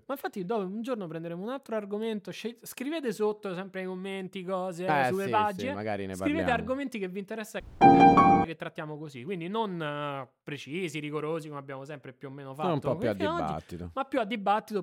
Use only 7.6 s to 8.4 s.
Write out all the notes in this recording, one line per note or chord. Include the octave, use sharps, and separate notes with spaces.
C#3 F3 A#3 G5
G5
C#6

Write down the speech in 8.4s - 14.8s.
che trattiamo così. Quindi non eh, precisi, rigorosi, come abbiamo sempre più o meno fatto. Un po' più a ad oggi, dibattito. ma più a dibattito,